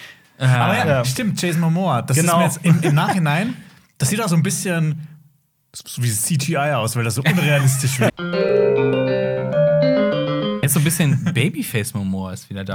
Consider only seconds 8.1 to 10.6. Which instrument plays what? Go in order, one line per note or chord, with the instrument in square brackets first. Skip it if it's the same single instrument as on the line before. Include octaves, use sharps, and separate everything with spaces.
[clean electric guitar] F3
[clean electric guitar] G3 [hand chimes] C5
[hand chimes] A#4
[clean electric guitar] C2 [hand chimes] G#4
[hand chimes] A#4
[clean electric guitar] C2
C3
[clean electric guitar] C2 [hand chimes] C5
[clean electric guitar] G3
C2
C2
[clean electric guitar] D#2 [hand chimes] D5
[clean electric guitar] D#2
C4
G#3
[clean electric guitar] D3 [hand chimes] C5
[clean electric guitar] D3
G#3